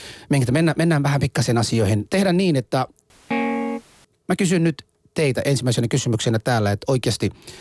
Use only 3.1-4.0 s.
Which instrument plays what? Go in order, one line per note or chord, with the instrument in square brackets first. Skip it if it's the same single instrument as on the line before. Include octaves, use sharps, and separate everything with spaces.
[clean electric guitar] A#3 C#4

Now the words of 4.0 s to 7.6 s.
mä kysyn nyt teitä ensimmäisenä kysymyksenä täällä, että oikeasti